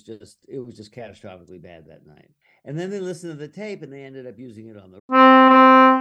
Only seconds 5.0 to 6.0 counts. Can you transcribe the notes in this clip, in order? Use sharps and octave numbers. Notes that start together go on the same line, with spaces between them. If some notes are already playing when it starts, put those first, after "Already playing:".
C4
C4